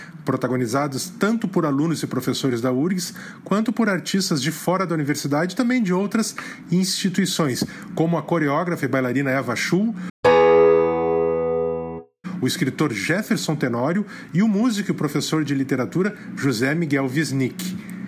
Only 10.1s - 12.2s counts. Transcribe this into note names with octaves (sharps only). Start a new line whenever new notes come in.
E2 B3 G#4 A#5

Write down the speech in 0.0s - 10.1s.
protagonizados tanto por alunos e professores da URGS quanto por artistas de fora da universidade e também de outras instituições, como a coreógrafa e bailarina Eva Schul,